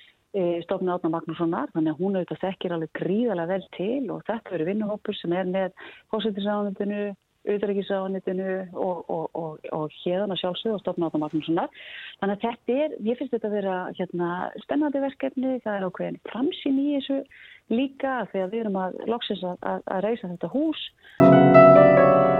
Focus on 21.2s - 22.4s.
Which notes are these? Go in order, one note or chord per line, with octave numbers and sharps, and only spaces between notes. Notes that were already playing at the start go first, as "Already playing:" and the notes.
Already playing: D2 C#3 F#3 B3 E5
F#5
E5
D5
C#5